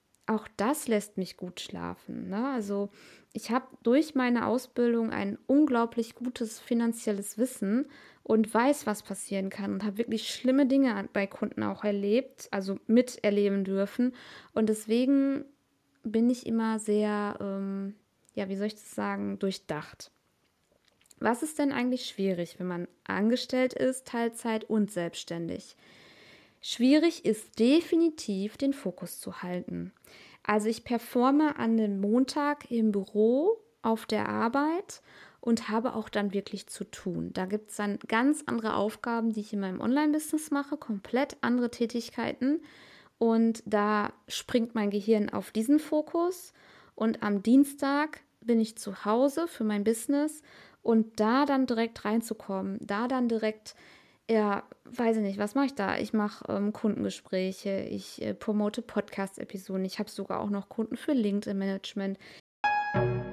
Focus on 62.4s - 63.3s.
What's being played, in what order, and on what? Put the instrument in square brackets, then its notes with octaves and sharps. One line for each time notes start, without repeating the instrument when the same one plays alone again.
[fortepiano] G#5
[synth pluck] G#1 B2 G3